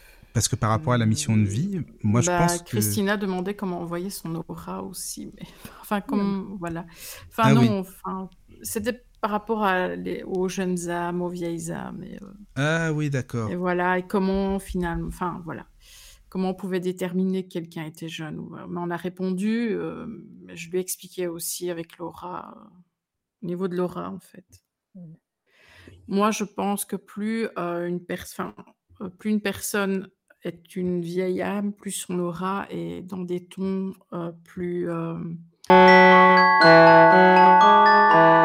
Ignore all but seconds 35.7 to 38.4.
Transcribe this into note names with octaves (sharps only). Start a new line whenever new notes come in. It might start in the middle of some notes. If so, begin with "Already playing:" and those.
Already playing: F#3 A5
B6
C#6
G#6
E3 F#6
A5
F#3 F#6
A5
G#3 D6
A6
E3 B5